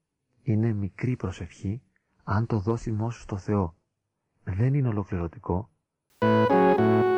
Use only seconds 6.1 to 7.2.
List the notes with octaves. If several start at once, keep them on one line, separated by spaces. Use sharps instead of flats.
A2 B4
F#3 C#4 G#4
A2 F#4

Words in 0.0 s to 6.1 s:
είναι μικρή προσευχή, αν το δώσει μόνο στο Θεό δεν είναι ολοκληρωτικό,